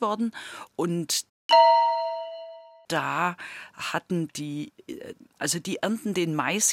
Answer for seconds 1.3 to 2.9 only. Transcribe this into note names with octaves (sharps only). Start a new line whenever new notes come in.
E5 A#5 F#7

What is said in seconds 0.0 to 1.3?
worden und